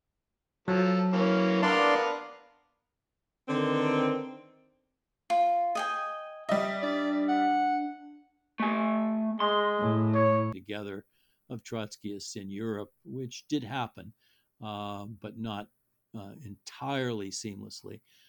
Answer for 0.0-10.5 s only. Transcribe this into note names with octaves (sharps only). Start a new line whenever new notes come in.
F3 F#3 A4
E3 A#3 C#4
B3 D4 A#4 D5 F5 C6
D3 D#3 B3 C4
F4
D#5 G5 G#5
G3 D#5 E5
D4 D5
F#5
A3 G#5
G#3 C6
A2
C#5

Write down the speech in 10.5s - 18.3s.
together of Trotskyists in Europe, which did happen, but not uh, entirely seamlessly.